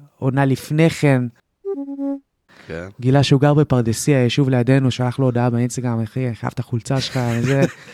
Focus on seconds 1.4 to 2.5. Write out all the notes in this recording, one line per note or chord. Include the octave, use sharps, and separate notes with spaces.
G4
C#4
C#4
C#4